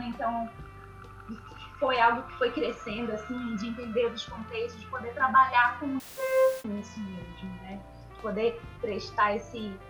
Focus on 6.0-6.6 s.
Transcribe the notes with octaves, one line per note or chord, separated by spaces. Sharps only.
C5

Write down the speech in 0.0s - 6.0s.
Então foi algo que foi crescendo, assim, de entender os contextos, de poder trabalhar com